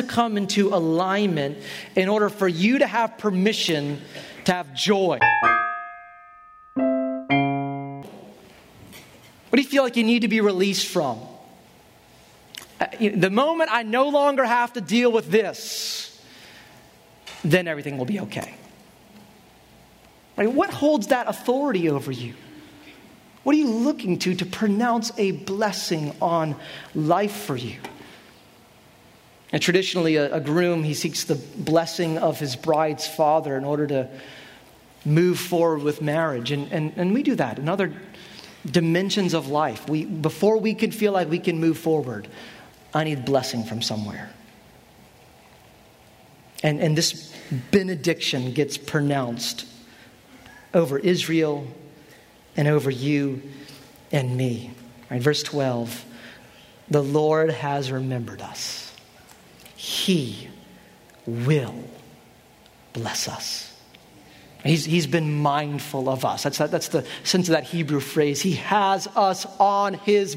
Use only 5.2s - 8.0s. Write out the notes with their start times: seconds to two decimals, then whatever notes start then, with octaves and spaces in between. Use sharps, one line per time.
5.21 G#5 A5 G#6 A6 D7 E7
5.42 F5 D6 D#6 G6 G#6 C7
6.76 C4 E5
7.29 C#3 F5 C7 D7 G7